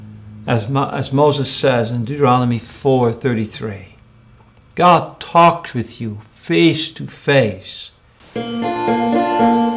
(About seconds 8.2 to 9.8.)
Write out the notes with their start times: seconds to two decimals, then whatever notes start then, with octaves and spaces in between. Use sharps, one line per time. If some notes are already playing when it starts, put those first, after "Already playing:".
8.36 A#3
8.62 D4 F4
8.88 A#3
9.12 D4 F4
9.39 A#3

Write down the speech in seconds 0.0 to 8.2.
as, Mo- as Moses says in Deuteronomy 4:33. God talked with you face to face